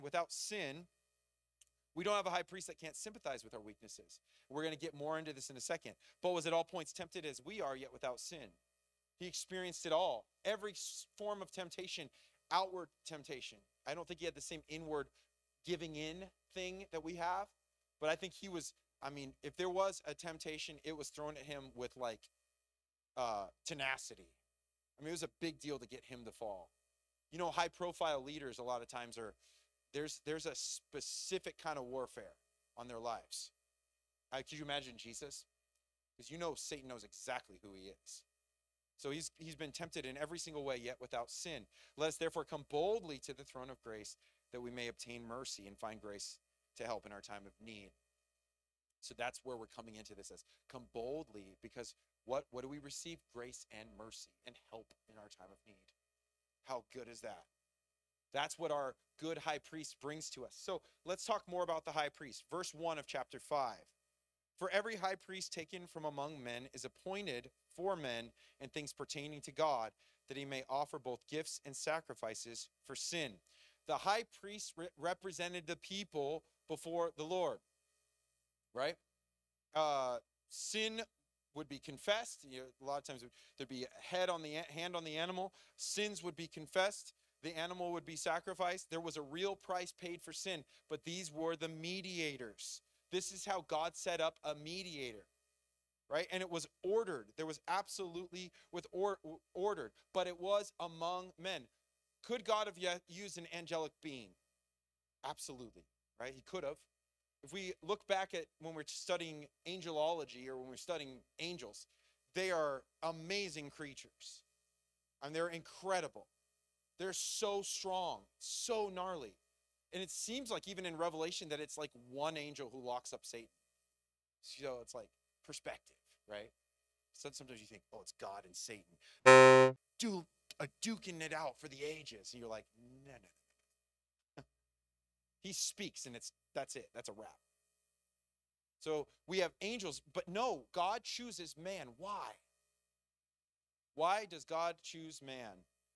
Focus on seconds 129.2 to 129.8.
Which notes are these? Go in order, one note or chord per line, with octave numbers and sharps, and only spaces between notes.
C3